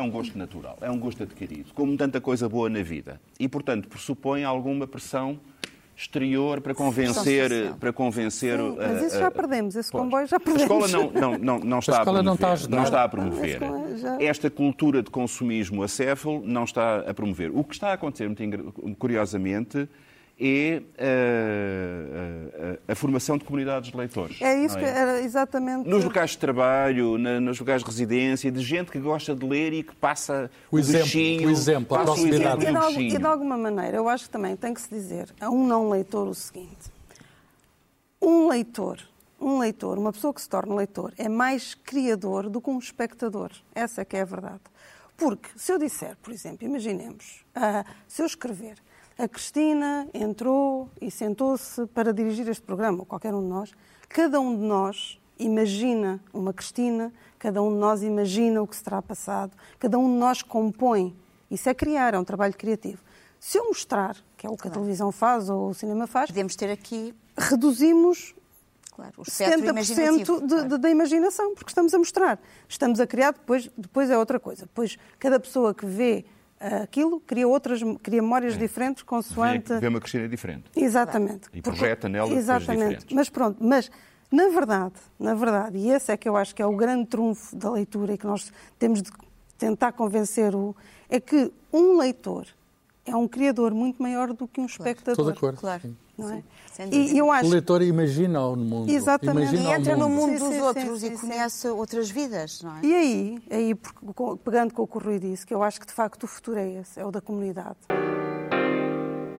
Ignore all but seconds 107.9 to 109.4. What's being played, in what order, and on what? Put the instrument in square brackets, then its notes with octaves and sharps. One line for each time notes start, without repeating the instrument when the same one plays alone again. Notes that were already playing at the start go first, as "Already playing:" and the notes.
Already playing: [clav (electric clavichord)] D#3 F#3 B3 D4 [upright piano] G4
[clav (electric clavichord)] D#3 G3 C4 F4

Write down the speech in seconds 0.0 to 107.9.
um gosto natural, é um gosto adquirido, como tanta coisa boa na vida. E, portanto, pressupõe alguma pressão exterior para convencer, para convencer Sim, a- mas isso a- já a- perdemos, esse Pois. comboio já A perdemos. escola não, não, não, não está a escola promover, não está a ajudar. não está a promover. A já- Esta cultura de consumismo acéfalo não está a promover. O que está a acontecer, muito curiosamente, é uh, a, a- a formação de comunidades de leitores. É isso não que era exatamente. nos locais de trabalho, na- nos locais de residência, de gente que gosta de ler e que passa O exemplo, bichinho, o exemplo, a o exemplo E e de, o e de alguma maneira, eu acho que também tem que se dizer a um não leitor o seguinte: um leitor, um leitor, uma pessoa que se torna leitor, é mais criador do que um espectador. Essa é que é a verdade. Porque se eu disser, por exemplo, imaginemos, ah, se eu escrever, a Cristina entrou e sentou-se para dirigir este programa, ou qualquer um de nós, cada um de nós imagina uma Cristina, cada um de nós imagina o que se terá passado, cada um de nós compõe. Isso é criar, é um trabalho criativo. Se eu mostrar, que é o que a televisão faz ou o cinema faz, Podemos ter aqui, reduzimos claro, o espectro 70% imaginativo. de- claro. de- da imaginação, porque estamos a mostrar. Estamos a criar, depois, depois é outra coisa. Depois, cada pessoa que vê aquilo cria outras, cria memórias diferentes consoante... Vê, uma Cristina diferente. Exatamente. E projeta nela Exatamente. Mas pronto, mas na verdade, na verdade, e esse é que eu acho que é o grande trunfo da leitura e que nós temos de tentar convencer o é que um leitor é um criador muito maior do que um espectador. Estou de acordo. Claro. Não é? Sim. E eu acho O leitor imagina-o no mundo. Exatamente. Imagina E o entra no mundo Sim, dos sim, outros sim, e sim, conhece outras vidas, não é? E aí, aí pegando com o que o Rui disse, que eu acho que de facto o futuro é esse, é o da comunidade.